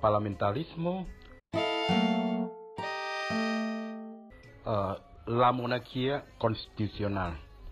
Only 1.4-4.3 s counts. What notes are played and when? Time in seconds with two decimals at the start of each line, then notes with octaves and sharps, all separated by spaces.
1.53 E4 A4 D#5 F5
1.89 F#3 A3 A#3
2.78 G4 D#5 A#5
3.30 A3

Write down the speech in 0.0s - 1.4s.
parlamentarismo,